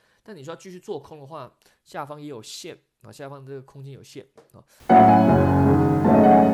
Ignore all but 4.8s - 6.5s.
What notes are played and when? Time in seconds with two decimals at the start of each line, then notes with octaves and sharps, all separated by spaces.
4.89 A2 F#3 C#4 E4 F#5
4.99 F#5
5.08 G#5
5.27 F#1 F#2 C#3 G#3
5.65 G#2 D#3 G#3
6.04 G#2 F#3 A3 C#4 A5
6.14 D#5
6.23 F#5
6.33 G#5